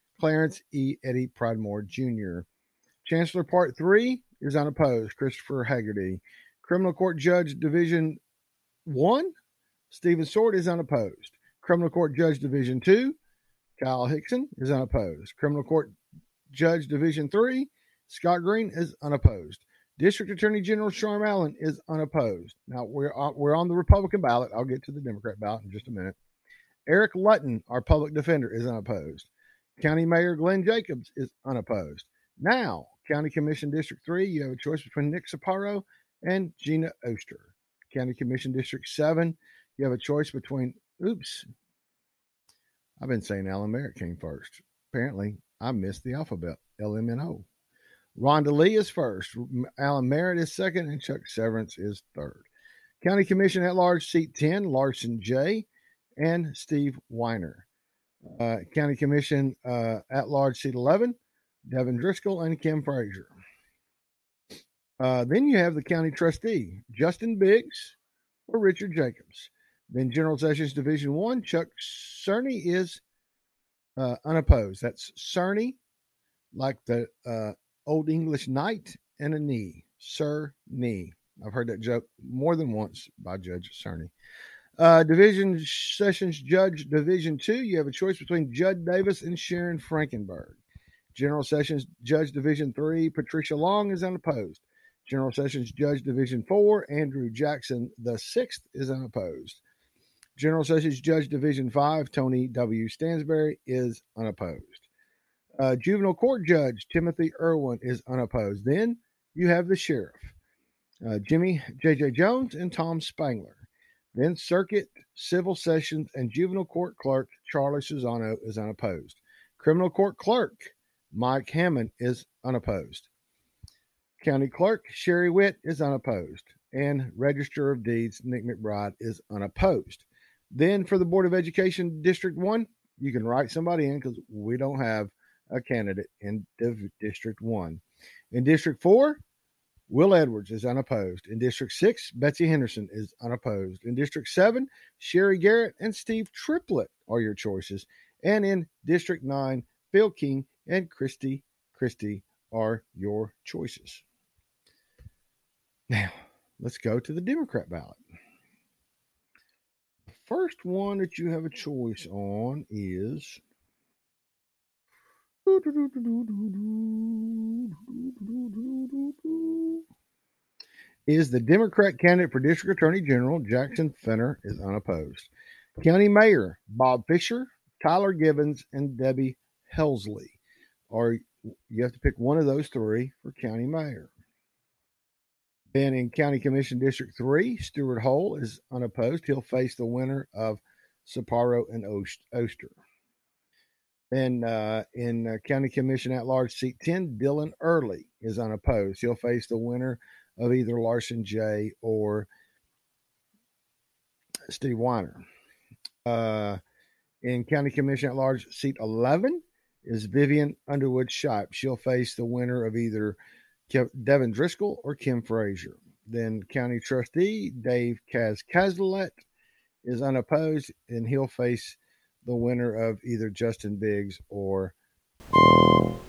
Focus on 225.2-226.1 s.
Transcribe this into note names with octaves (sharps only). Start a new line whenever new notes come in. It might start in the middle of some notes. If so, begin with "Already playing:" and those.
E1 C6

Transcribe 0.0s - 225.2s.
Clarence E. Eddie Pridemore Jr. Chancellor Part 3 is unopposed, Christopher Heagerty. Criminal Court Judge Division 1, Stephen Sword is unopposed. Criminal Court Judge Division 2, Kyle Hixson is unopposed. Criminal Court Judge Division 3, Scott Green is unopposed. District Attorney General Charme Allen is unopposed. Now we're we're on the Republican ballot. I'll get to the Democrat ballot in just a minute. Eric Lutton, our public defender, is unopposed. County Mayor Glenn Jacobs is unopposed. Now, County Commission District 3, you have a choice between Nick Saparo and Gina Oster. County Commission District 7, you have a choice between, oops, I've been saying Alan Merritt came first. Apparently, I missed the alphabet. LMNO. Rhonda Lee is first. Alan Merritt is second, and Chuck Severance is third. County Commission at Large, seat 10, Larsen Jay. and Steve Weiner. Uh, County Commission uh, at Large, seat 11, Devin Driscoll and Kim Frazier. Uh, then you have the county trustee, Justin Biggs or Richard Jacobs. Then General Sessions Division 1, Chuck Cerny is uh, unopposed. That's Cerny, like the uh, Old English knight, and a knee. Sir knee. I've heard that joke more than once by Judge Cerny. Uh, Division Sessions Judge Division 2, you have a choice between Judd Davis and Sharon Frankenberg. General Sessions Judge Division 3, Patricia Long is unopposed. General Sessions Judge Division 4, Andrew Jackson the 6th is unopposed. General Sessions Judge Division 5, Tony W. Stansberry, is unopposed. Uh, Juvenile Court Judge Timothy Irwin is unopposed. Then you have the Sheriff, uh, Jimmy J.J. Jones and Tom Spangler. Then Circuit, Civil Sessions, and Juvenile Court Clerk Charlie Susano is unopposed. Criminal Court Clerk Mike Hammond is unopposed. County Clerk Sherry Witt is unopposed. And Register of Deeds Nick McBride is unopposed. Then for the Board of Education District 1, you can write somebody in because we don't have a candidate in District 1. In District 4, Will Edwards is unopposed. In District 6, Betsy Henderson is unopposed. In District 7, Sherry Garrett and Steve Triplett are your choices. And in District 9, Phil King and Kristi Kristy are your choices. Now, let's go to the Democrat ballot. First one that you have a choice on is is the Democrat candidate for District Attorney General Jackson Fenner is unopposed. County Mayor Bob Fisher, Tyler Givens, and Debbie Helsley are you have to pick one of those three for county mayor. Then in County Commission District 3, Stuart Hole is unopposed. He'll face the winner of Sapporo and Oster. Then uh, in uh, County Commission at Large Seat 10, Dylan Early is unopposed. He'll face the winner of either Larsen Jay or Steve Weiner. Uh, in County Commission at Large Seat 11 is Vivian Underwood Shipe. She'll face the winner of either Devin Driscoll or Kim Frazier. Then County Trustee Dave Kaz is unopposed, and he'll face the winner of either Justin Biggs or